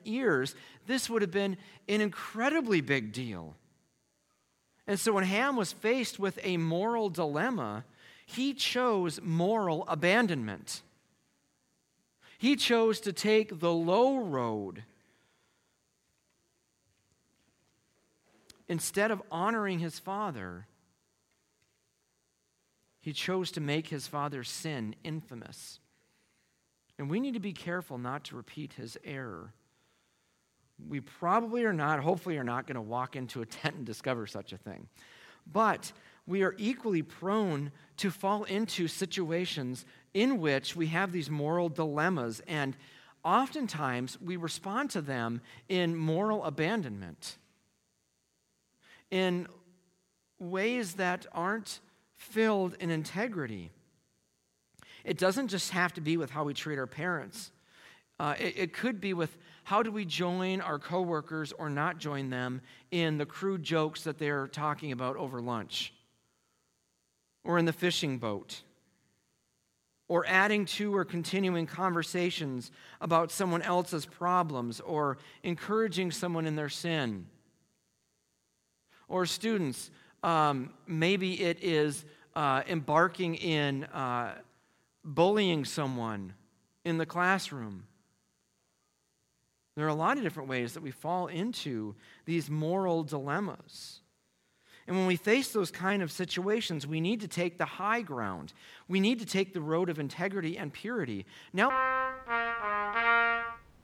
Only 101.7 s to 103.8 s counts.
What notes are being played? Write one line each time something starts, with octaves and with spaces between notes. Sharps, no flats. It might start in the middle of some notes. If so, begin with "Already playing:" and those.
Already playing: C4
A#3
G#3
A#3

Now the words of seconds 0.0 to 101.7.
ears, this would have been an incredibly big deal. And so, when Ham was faced with a moral dilemma, he chose moral abandonment. He chose to take the low road. Instead of honoring his father, he chose to make his father's sin infamous. And we need to be careful not to repeat his error. We probably are not, hopefully, are not going to walk into a tent and discover such a thing. But we are equally prone to fall into situations in which we have these moral dilemmas, and oftentimes we respond to them in moral abandonment, in ways that aren't filled in integrity. It doesn't just have to be with how we treat our parents. Uh, it, it, could be with how do we join our coworkers or not join them in the crude jokes that they're talking about over lunch or in the fishing boat or adding to or continuing conversations about someone else's problems or encouraging someone in their sin. Or students, um, maybe it is uh, embarking in uh, bullying someone in the classroom. There are a lot of different ways that we fall into these moral dilemmas. And when we face those kind of situations, we need to take the high ground. We need to take the road of integrity and purity. Now